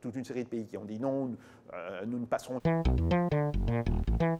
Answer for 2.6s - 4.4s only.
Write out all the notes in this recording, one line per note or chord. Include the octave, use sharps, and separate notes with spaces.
E3
B1
E2
F3
D3
F#1
A#2
D#1
A1
E3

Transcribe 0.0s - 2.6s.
toute une série de pays qui ont dit non, euh, nous ne passerons